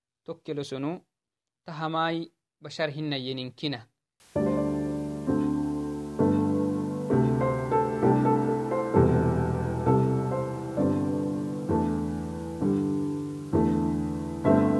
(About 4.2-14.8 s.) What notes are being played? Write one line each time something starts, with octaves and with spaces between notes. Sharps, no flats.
D2 D3 G3 D5
C5
D5
D2 D3 C4
G1 G2 D3 A3
D2 C3 A3
C5
A4
C2 C3 A3 D4 G4
A4
A4
C5
E1 E2 C3 G3 A4
C2 C3 G3 A4
C5
G1 G2 D3 G3 C4 D5
E2 E3 A3 D4
G2 D3 G3
E2 D3 A3
G1 G2 D3 A3 C4 E5